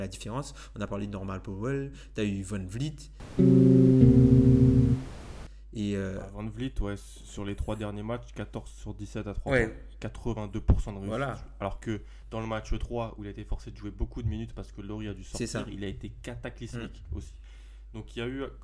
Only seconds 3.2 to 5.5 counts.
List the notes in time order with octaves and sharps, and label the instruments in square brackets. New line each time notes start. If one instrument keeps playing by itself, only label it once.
[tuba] C3 [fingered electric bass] F#3
[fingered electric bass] D1 B2 A#3